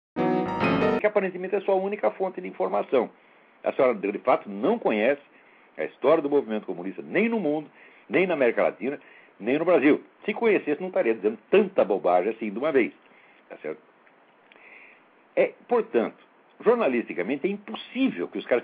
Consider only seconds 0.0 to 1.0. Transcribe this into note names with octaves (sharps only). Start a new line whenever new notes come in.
E3 F#3 B3 D#4
G#1 A#5
G#1 C3 F3 A3 C#4 D#7
G3 B3 A4 A#4 D#5